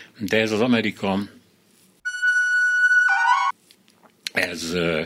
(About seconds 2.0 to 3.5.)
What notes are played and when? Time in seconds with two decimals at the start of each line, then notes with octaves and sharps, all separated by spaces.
2.05 F#6
2.26 F#6
3.09 G5
3.17 A#5
3.26 B5
3.33 C#6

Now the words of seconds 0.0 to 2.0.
de ez az Amerika